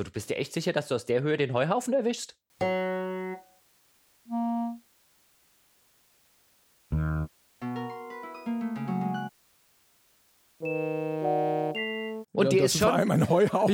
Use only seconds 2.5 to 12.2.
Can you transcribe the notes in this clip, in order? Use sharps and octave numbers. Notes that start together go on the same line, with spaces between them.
F#3
A#3
D#2
B2
A#4
C6
B4
E4
D#6
A#3
A3
C#3
F#3
G#3
F#6
D#3 B4 E7
F#4 D5 F#5
A3 B6 C7 F7